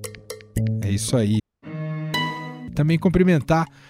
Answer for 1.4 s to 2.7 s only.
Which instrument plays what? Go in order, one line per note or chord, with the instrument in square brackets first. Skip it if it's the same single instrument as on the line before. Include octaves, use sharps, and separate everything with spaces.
[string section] D#3
[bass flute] B3 [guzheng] B5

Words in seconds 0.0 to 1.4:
É isso aí.